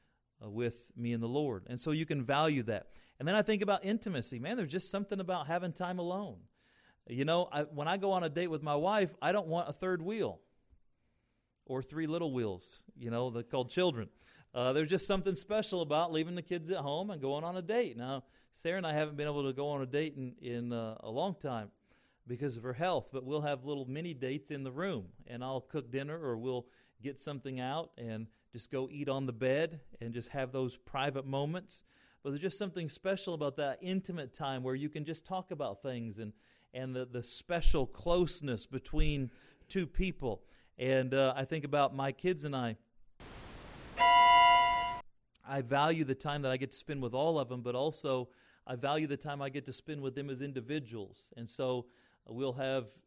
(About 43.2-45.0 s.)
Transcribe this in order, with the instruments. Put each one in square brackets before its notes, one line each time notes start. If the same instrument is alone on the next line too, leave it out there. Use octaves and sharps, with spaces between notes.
[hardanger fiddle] F5 B5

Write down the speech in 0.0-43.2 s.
uh, with me and the Lord. And so you can value that. And then I think about intimacy. Man, there's just something about having time alone. You know, I, when I go on a date with my wife, I don't want a third wheel or three little wheels, you know, they're called children. Uh, there's just something special about leaving the kids at home and going on a date. Now, Sarah and I haven't been able to go on a date in, in uh, a long time because of her health, but we'll have little mini dates in the room, and I'll cook dinner or we'll get something out and just go eat on the bed and just have those private moments. But there's just something special about that intimate time where you can just talk about things and, and the, the special closeness between two people. And uh, I think about my kids and I